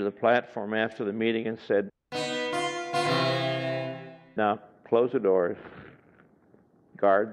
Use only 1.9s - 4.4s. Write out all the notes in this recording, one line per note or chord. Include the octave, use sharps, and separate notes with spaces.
B3 D#4
F4
B3 F4
C3 E3